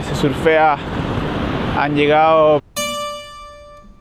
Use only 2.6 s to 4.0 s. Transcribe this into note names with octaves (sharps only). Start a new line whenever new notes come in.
D5